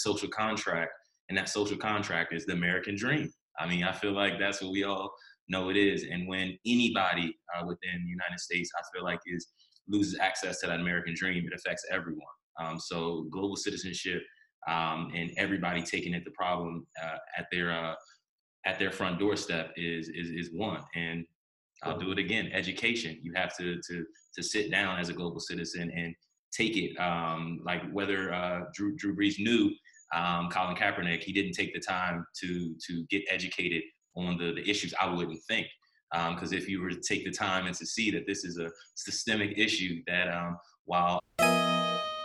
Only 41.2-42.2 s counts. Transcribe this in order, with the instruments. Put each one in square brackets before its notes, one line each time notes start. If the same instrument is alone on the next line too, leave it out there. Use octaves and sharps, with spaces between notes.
[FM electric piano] F3 B3 A#4 [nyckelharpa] D#5 [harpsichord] E5 G#5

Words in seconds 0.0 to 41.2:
social contract and that social contract is the American dream. I mean, I feel like that's what we all know it is. And when anybody uh, within the United States, I feel like is loses access to that American dream, it affects everyone. Um, so global citizenship um, and everybody taking it the problem uh, at their uh, at their front doorstep is is is one. And I'll do it again. Education. You have to to to sit down as a global citizen and take it. Um, like whether uh, Drew Drew Brees knew um, Colin Kaepernick, he didn't take the time to to get educated on the, the issues. I wouldn't think. Because um, if you were to take the time and to see that this is a systemic issue, that um, while